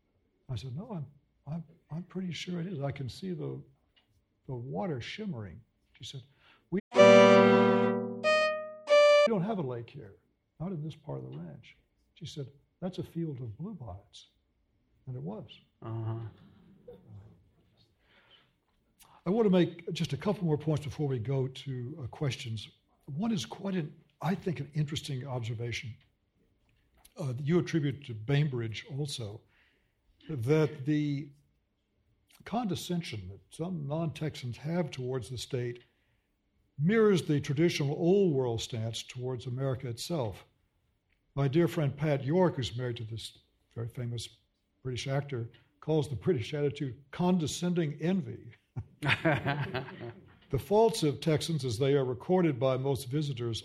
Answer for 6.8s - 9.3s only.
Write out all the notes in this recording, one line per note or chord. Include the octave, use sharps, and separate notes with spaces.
A#2 G3 B3 D5
D#5
D5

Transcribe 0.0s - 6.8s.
I said, No, I'm, I'm, I'm pretty sure it is. I can see the, the water shimmering. She said, We